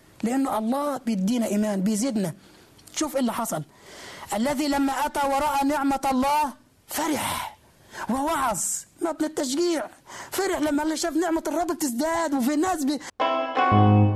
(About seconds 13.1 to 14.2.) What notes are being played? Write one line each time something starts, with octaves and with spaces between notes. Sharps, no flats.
C4 E4
F3 C4 F#4
G#2